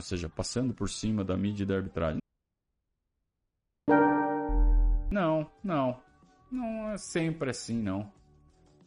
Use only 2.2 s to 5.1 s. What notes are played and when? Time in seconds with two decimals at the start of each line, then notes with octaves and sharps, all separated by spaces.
3.88 D4 A#4 G5
4.49 E1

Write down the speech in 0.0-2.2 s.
ou seja, passando por cima da mídia e da arbitragem.